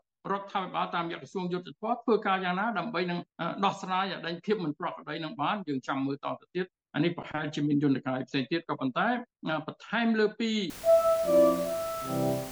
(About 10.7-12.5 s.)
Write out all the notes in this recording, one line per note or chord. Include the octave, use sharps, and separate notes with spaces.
E5
F3 C4 E4 D5
E5
C3 E3 G3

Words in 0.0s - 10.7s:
រដ្ឋាភិបាលតាមរយៈក្រសួងយុទ្ធភ័ពធ្វើការយ៉ាងណាដើម្បីនឹងដោះស្រាយឲ្យដែងភាពមិនប្រក្រតីនឹងបានយើងចាំមើលតទៅទៀតអានេះប្រហែលជាមានយន្តការផ្សេងទៀតក៏ប៉ុន្តែបន្ថែមលើពី